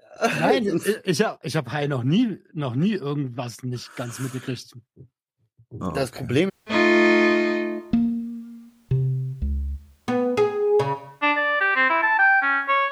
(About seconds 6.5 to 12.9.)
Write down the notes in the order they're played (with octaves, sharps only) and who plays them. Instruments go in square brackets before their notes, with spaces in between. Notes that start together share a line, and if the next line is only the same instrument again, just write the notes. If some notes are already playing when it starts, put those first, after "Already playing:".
[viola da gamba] A3 D#4 F4
[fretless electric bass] A#3
C3
C#2
[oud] B3
G#4
C#3
[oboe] D4
D5
G4
C4
E4
A5
G5
C#4
C#5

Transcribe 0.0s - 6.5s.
Nein, ich- habe ich hab Hai noch nie, noch nie irgendwas nicht ganz mitgekriegt. Oh, Das okay. Problem